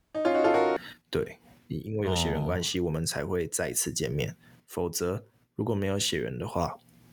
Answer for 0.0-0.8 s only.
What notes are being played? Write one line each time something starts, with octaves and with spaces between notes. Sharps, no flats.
D#4
C#4 F4
D#4 F#4
F4 A4
F#4 A#4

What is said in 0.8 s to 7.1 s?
对。因为有血缘关系，哦、我们才会再一次见面。否则，如果没有血缘的话，